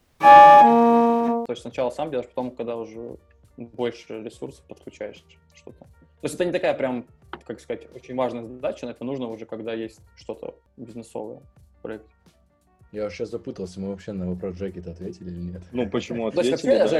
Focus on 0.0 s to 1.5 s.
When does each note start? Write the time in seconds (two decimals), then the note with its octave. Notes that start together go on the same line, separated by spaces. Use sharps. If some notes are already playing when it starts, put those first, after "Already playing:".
0.23 D5 G#5
0.64 A#3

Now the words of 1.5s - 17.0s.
То есть сначала сам делаешь, потом, когда уже больше ресурсов подключаешь что-то. То есть это не такая прям, как сказать, очень важная задача, но это нужно уже, когда есть что-то бизнесовое в проекте. Я сейчас запутался, мы вообще на вопрос Джеки-то ответили или нет? Ну, почему То есть ответили, вообще, да?